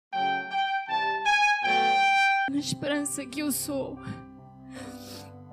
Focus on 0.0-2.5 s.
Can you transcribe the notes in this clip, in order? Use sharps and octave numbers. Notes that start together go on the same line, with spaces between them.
C#3 F#3 A3 G5
G5
C3 E3 G3 A5
G#5
B2 F#3 A3 G5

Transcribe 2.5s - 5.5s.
na esperança que eu sou.